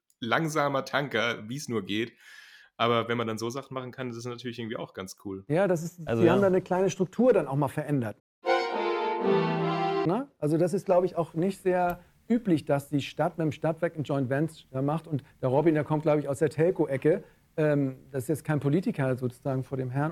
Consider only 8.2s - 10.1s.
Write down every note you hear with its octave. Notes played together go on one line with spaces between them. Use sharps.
F4 A#4 C5 F#5 G5
G#3 A#3 F4 A4
E3 G3 A3 B3 G4
E4 F4 G4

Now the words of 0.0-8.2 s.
langsamer Tanker, wie es nur geht. Aber wenn man dann so Sachen machen kann, ist es natürlich irgendwie auch ganz cool. Ja, das ist, Also, die ja. haben da eine kleine Struktur dann auch mal verändert.